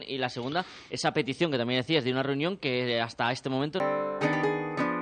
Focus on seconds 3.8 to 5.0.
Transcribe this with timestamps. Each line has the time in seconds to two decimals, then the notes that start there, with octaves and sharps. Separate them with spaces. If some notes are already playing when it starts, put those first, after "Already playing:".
Already playing: D3 G3 C4
4.21 D#3 B3 D4 G#4
4.33 G4
4.43 G#4
4.77 F3 B3 D4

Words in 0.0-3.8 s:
Y la segunda, esa petición que también decías de una reunión que hasta este momento